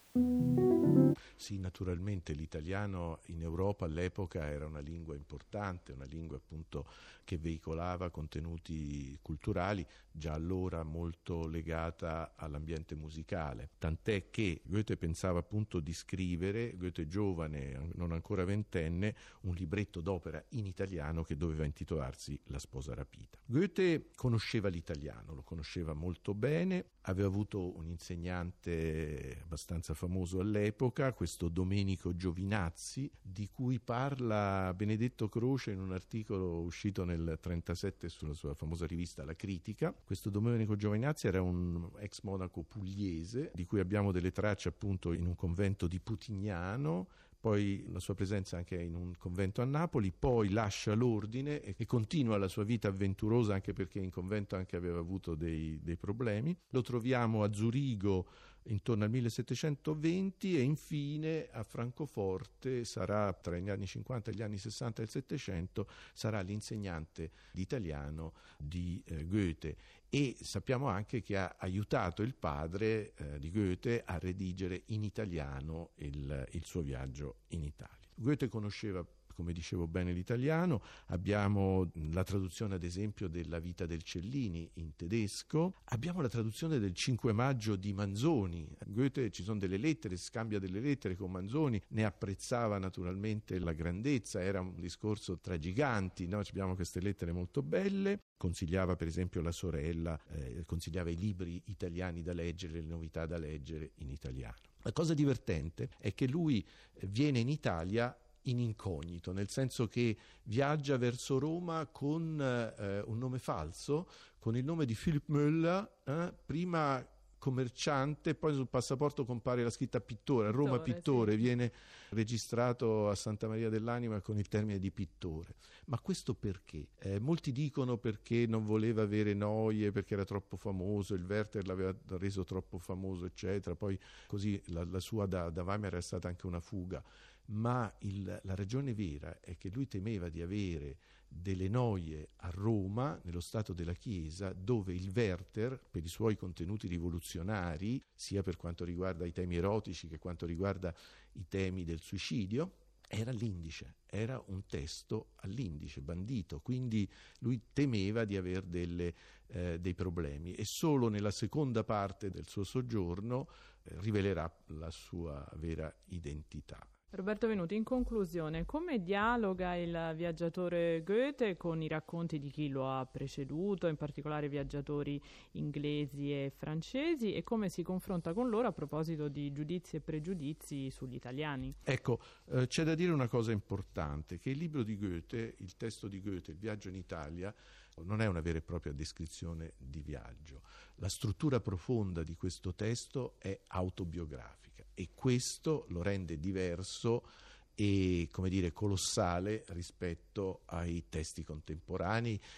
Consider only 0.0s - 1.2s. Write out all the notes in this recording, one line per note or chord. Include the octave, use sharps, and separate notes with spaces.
E2 B3
C3 E3
G2 F#4
E4
D3 F#3 D4
C4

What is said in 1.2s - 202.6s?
Sì, naturalmente l'italiano in Europa all'epoca era una lingua importante, una lingua appunto che veicolava contenuti culturali, già allora molto legata all'ambiente musicale. Tant'è che Goethe pensava appunto di scrivere, Goethe giovane, non ancora ventenne, un libretto d'opera in italiano che doveva intitolarsi La sposa rapita. Goethe conosceva l'italiano, lo conosceva molto bene, aveva avuto un insegnante abbastanza famoso all'epoca, questo Domenico Giovinazzi, di cui parla Benedetto Croce in un articolo uscito nel 1937 sulla sua famosa rivista La Critica. Questo Domenico Giovinazzi era un ex monaco pugliese, di cui abbiamo delle tracce appunto in un convento di Putignano, poi la sua presenza anche in un convento a Napoli, poi lascia l'ordine e, continua la sua vita avventurosa anche perché in convento anche aveva avuto dei, dei problemi. Lo troviamo a Zurigo intorno al 1720 e infine a Francoforte sarà tra gli anni 50 e gli anni 60 del Settecento sarà l'insegnante di italiano di eh, Goethe e sappiamo anche che ha aiutato il padre eh, di Goethe a redigere in italiano il, il suo viaggio in Italia. Goethe conosceva come dicevo bene l'italiano, abbiamo la traduzione ad esempio della vita del Cellini in tedesco, abbiamo la traduzione del 5 maggio di Manzoni, Goethe ci sono delle lettere, scambia delle lettere con Manzoni, ne apprezzava naturalmente la grandezza, era un discorso tra giganti, no? abbiamo queste lettere molto belle, consigliava per esempio la sorella, eh, consigliava i libri italiani da leggere, le novità da leggere in italiano. La cosa divertente è che lui viene in Italia in incognito, nel senso che viaggia verso Roma con eh, un nome falso, con il nome di Philip Müller, eh, prima commerciante, poi sul passaporto compare la scritta pittore, a Roma pittore, sì. viene registrato a Santa Maria dell'Anima con il termine di pittore. Ma questo perché? Eh, molti dicono perché non voleva avere noie, perché era troppo famoso, il Werther l'aveva reso troppo famoso, eccetera, poi così la, la sua da, da Weimar è stata anche una fuga ma il, la ragione vera è che lui temeva di avere delle noie a Roma, nello Stato della Chiesa, dove il Werther, per i suoi contenuti rivoluzionari, sia per quanto riguarda i temi erotici che quanto riguarda i temi del suicidio, era l'indice, era un testo all'indice, bandito, quindi lui temeva di avere delle, eh, dei problemi e solo nella seconda parte del suo soggiorno eh, rivelerà la sua vera identità. Roberto Venuti, in conclusione, come dialoga il viaggiatore Goethe con i racconti di chi lo ha preceduto, in particolare viaggiatori inglesi e francesi, e come si confronta con loro a proposito di giudizi e pregiudizi sugli italiani? Ecco, eh, c'è da dire una cosa importante, che il libro di Goethe, il testo di Goethe, Il viaggio in Italia, non è una vera e propria descrizione di viaggio. La struttura profonda di questo testo è autobiografica e questo lo rende diverso e come dire colossale rispetto ai testi contemporanei